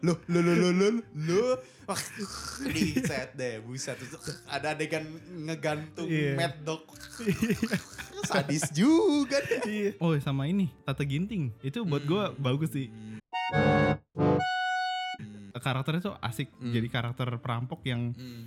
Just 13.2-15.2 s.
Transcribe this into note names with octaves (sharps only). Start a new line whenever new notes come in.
F#5 A#5
D2 G#2 D3 D#3 C#5 F#5
G2 B2 D3 F3
F#5 F#6